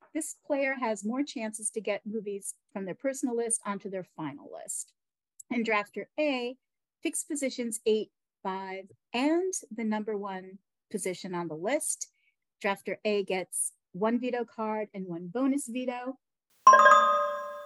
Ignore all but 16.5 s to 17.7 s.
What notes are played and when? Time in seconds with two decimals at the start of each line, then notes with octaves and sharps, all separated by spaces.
16.67 C6
16.73 D5
16.79 D#6
16.85 D5
16.91 D#6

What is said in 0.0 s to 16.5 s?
this player has more chances to get movies from their personal list onto their final list. And drafter A picks positions eight, five, and the number one position on the list. Drafter A gets one veto card and one bonus veto.